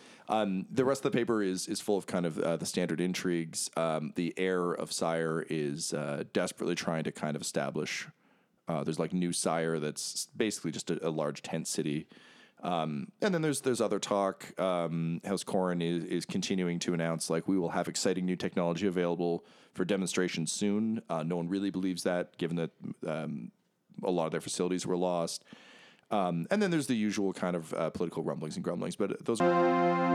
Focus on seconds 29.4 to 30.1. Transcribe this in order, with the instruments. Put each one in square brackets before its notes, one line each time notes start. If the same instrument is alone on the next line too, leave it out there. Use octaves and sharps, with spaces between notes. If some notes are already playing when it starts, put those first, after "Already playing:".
Already playing: [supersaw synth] F3 C4 F4 C5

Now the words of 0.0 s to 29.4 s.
Um, the rest of the paper is is full of kind of uh, the standard intrigues. Um, the heir of Cyre is uh, desperately trying to kind of establish. Uh, there's like New Cyre that's basically just a, a large tent city. Um, and then there's there's other talk. Um, House Corin is, is continuing to announce like we will have exciting new technology available for demonstration soon. Uh, no one really believes that, given that um, a lot of their facilities were lost. Um, and then there's the usual kind of uh, political rumblings and grumblings, but those